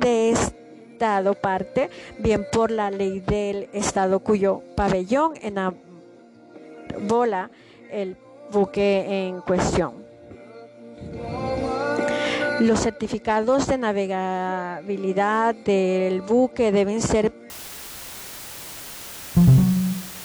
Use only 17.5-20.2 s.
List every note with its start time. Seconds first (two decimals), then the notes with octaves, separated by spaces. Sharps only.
19.37 F3
19.47 C3
19.58 F#3